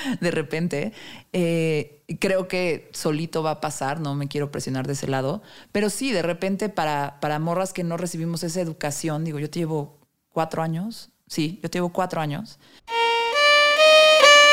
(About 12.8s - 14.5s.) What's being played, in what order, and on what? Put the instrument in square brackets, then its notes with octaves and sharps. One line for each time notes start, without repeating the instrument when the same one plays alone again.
[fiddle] A#4
D5
D#5
D5